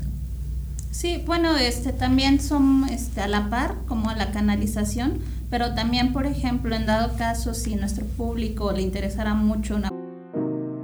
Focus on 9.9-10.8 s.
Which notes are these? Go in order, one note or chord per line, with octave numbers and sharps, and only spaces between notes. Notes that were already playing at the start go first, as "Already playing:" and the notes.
Already playing: F3 C4 F#4
C3 D#3 F#3 A#3 D#4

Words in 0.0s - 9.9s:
Sí, bueno, este también son este, a la par, como la canalización, pero también, por ejemplo, en dado caso, si nuestro público le interesara mucho, a lo